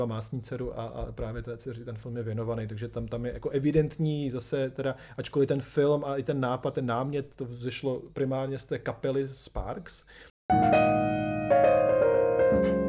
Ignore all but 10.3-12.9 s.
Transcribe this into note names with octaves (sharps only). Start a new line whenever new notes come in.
A#1 G#2 D#3 F#5
F5
D#5 F#5
C#5 F5
C5 D#5
C5
A#4 C#5
C5
C5
C#2 C#3 F#3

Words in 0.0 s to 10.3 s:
a má s ní dceru a, a právě té dceři ten film je věnovaný, takže tam, tam je jako evidentní zase teda, ačkoliv ten film a i ten nápad, ten námět, to vzešlo primárně z té kapely Sparks,